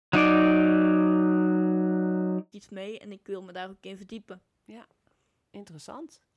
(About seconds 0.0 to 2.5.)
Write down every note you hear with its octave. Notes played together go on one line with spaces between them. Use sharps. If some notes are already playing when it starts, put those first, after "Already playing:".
F#3 D#4 D5